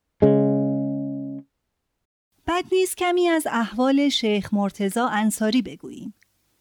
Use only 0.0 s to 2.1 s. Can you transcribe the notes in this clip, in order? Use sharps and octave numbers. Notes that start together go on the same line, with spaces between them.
C#3 G#3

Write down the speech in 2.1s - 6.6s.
بد نیست کمی از احوال شیخ مرتزا انصاری بگوییم.